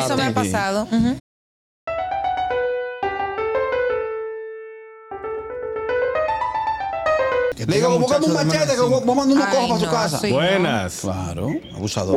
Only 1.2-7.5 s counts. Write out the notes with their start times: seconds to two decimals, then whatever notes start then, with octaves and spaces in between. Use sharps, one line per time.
1.87 E5
1.98 F#5
2.11 G5
2.24 F#5
2.37 F#5
2.50 B4
3.03 G4
3.20 G4
3.38 A4
3.55 C5
3.72 B4
3.90 A4
5.11 G4
5.24 A4
5.38 A4
5.50 B4
5.62 A4
5.76 A4
5.89 B4
6.02 C5
6.15 D#5
6.28 A5
6.41 B5
6.55 A5
6.67 A5
6.80 G5
6.93 E5
7.06 D#5
7.19 C5
7.32 B4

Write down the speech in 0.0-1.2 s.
Eso me ha pasado. Ujú.